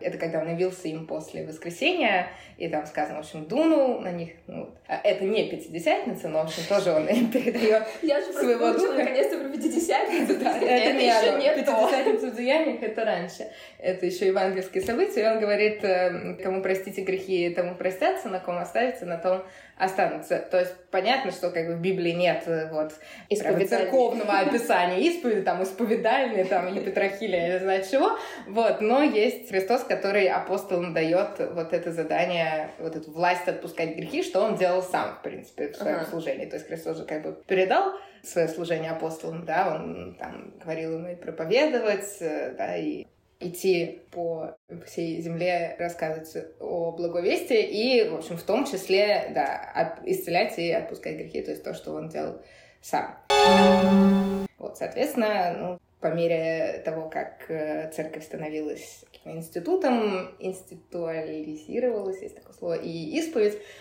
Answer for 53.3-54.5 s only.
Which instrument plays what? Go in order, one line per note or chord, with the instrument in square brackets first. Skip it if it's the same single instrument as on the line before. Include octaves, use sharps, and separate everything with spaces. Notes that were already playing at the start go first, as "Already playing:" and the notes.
Already playing: [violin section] G#4 C#5 F#5 A5
[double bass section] G3
G3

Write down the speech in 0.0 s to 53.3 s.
Это когда он явился им после воскресения. И там сказано, в общем, дунул на них. Ну. А это не Пятидесятница, но, в общем, тоже он им передает Я же своего духа. наконец-то про Пятидесятницу. Да, это не еще не Пятидесятница в деяниях, это раньше. Это еще евангельские события. И он говорит, э, кому простите грехи, тому простятся, на ком оставится, на том останутся. То есть понятно, что как бы в Библии нет э, вот церковного описания исповеди, там исповедальные, там епитрахилия, я не знаю чего, вот, но есть Христос, который апостолам дает вот это задание, вот эту власть отпускать грехи, что он делал сам, в принципе, в своем uh-huh. служении. То есть Христос же как бы передал свое служение апостолам, да, он там говорил им и проповедовать, э, да, и идти по всей земле, рассказывать о благовестии и, в общем, в том числе, да, исцелять и отпускать грехи, то есть то, что он делал сам.